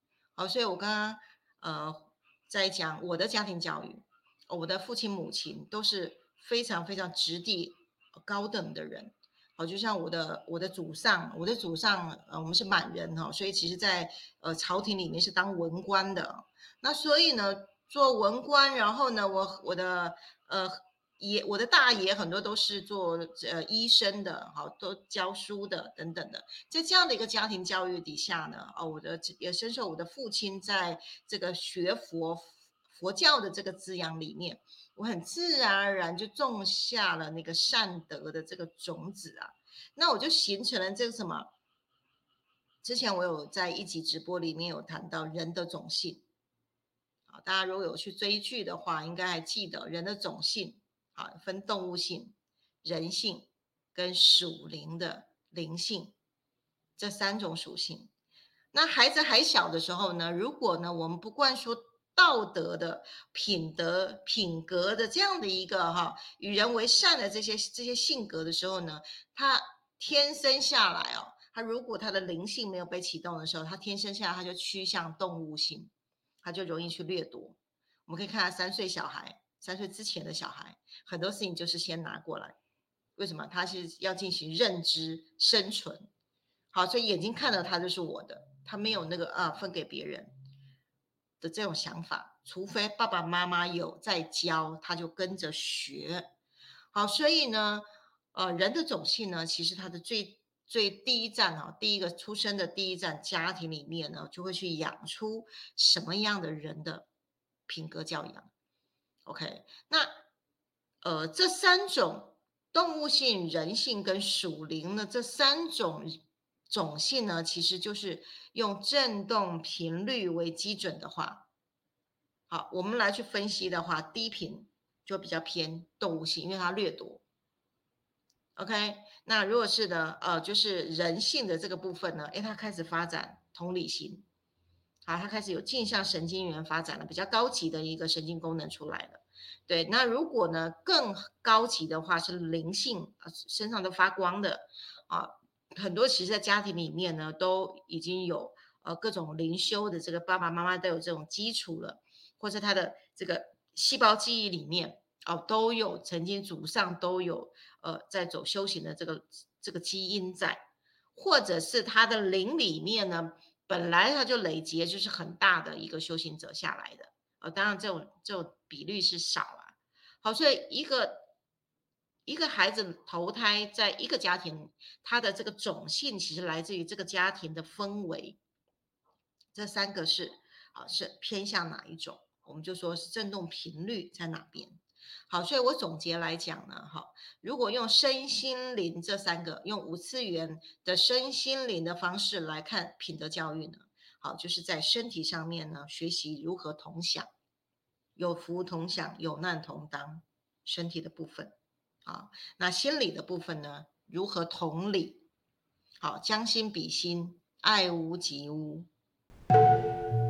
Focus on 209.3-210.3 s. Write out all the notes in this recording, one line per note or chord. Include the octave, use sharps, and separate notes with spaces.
A#2 A4 F#5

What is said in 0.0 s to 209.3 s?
好，所以我刚刚呃在讲我的家庭教育，我的父亲母亲都是非常非常直地高等的人。好，就像我的我的祖上，我的祖上呃我们是满人哈，所以其实在呃朝廷里面是当文官的。那所以呢，做文官，然后呢，我我的呃。爷，我的大爷很多都是做呃医生的，好，都教书的等等的，在这样的一个家庭教育底下呢，哦，我的也深受我的父亲在这个学佛佛教的这个滋养里面，我很自然而然就种下了那个善德的这个种子啊，那我就形成了这个什么？之前我有在一集直播里面有谈到人的种性，啊，大家如果有去追剧的话，应该还记得人的种性。啊，分动物性、人性跟属灵的灵性这三种属性。那孩子还小的时候呢，如果呢我们不灌输道德的品德、品格的这样的一个哈与人为善的这些这些性格的时候呢，他天生下来哦，他如果他的灵性没有被启动的时候，他天生下来他就趋向动物性，他就容易去掠夺。我们可以看下三岁小孩。三岁之前的小孩，很多事情就是先拿过来。为什么？他是要进行认知生存。好，所以眼睛看到他就是我的，他没有那个啊分给别人这种想法。除非爸爸妈妈有在教，他就跟着学。好，所以呢，呃，人的种性呢，其实他的最最第一站啊，第一个出生的第一站家庭里面呢，就会去养出什么样的人的品格教养。OK，那 呃，这三种动物性、人性跟属灵的这三种种性呢，其实就是用振动频率为基准的话，好，我们来去分析的话，低频就比较偏动物性，因为它掠夺。OK，那如果是呢，呃，就是人性的这个部分呢，诶，它开始发展同理心。好，它开始有镜像神经元发展了，比较高级的一个神经功能出来了。对，那如果呢更高级的话是灵性，身上都发光的啊，很多其实，在家庭里面呢都已经有呃各种灵修的这个爸爸妈妈都有这种基础了，或者他的这个细胞记忆里面哦都有曾经祖上都有呃在走修行的这个这个基因在，或者是他的灵里面呢。本来他就累积就是很大的一个修行者下来的，呃，当然这种这种比率是少啊。好，所以一个一个孩子投胎在一个家庭，他的这个种性其实来自于这个家庭的氛围。这三个是啊，是偏向哪一种？我们就说是振动频率在哪边。好，所以我总结来讲呢，哈，如果用身心灵这三个，用五次元的身心灵的方式来看品德教育呢，好，就是在身体上面呢，学习如何同享，有福同享，有难同当，身体的部分，啊，那心理的部分呢，如何同理，好，将心比心，爱屋及乌，